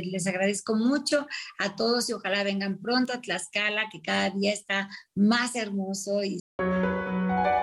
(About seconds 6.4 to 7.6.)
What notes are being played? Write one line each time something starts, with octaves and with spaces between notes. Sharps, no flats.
F#3 C#5
B4
F#3
F#5
G#5
D5 F#5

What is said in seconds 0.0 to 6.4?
Les agradezco mucho a todos y ojalá vengan pronto a Tlaxcala, que cada día está más hermoso y